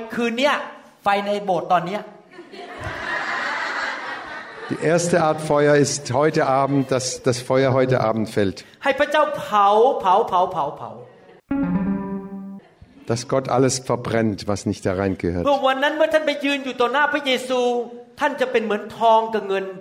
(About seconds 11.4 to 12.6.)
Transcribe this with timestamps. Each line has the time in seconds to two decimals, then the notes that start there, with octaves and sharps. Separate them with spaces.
11.51 C#4
11.63 F3
11.75 G3
11.87 G3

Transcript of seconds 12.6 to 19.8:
Dass Gott alles verbrennt, was nicht da reingehört. เพื่อวันนั้นเมื่อท่านไปยืนอยู่ต่อหน้าพระเยซูท่านจะเป็นเหมือนทองกับเงิน